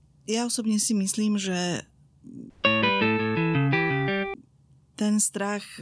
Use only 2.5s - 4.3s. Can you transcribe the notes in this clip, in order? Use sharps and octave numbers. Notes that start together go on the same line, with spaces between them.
A2 C#5
G3 B4
A2 A4
A2
E3
C#3
E3 G4
C#3
G3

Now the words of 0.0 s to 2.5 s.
Ja osobne si myslím, že